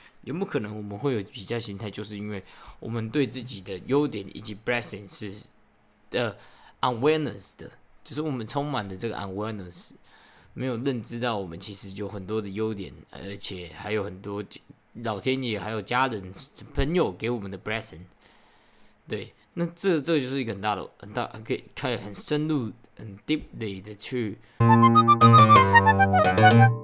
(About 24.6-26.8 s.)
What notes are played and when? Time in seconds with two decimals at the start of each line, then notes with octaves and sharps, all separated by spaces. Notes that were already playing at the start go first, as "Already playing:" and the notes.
Already playing: A#2
24.69 A5
24.82 C6
24.95 D#6
25.08 D6
25.21 A#2 D#6
25.33 D#6
25.38 A2 D6
25.49 D6
25.56 G2 C6
25.73 A#5
25.85 A5
25.99 G5
26.12 F#5
26.19 D#5
26.24 F#2 F#5
26.38 A2 F#5
26.50 A#2
26.59 G5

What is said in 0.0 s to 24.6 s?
有没有可能我们会有比较心态，就是因为 我们对自己的优点以及 blessing 是 的 awareness 的，就是我们充满的这个 awareness，没有认知到我们其实有很多的优点，而且还有很多老天爷还有家人 朋友给我们的 blessing。对，那这这就是一个很大的、很大可以可以很深入、很 deeply 的去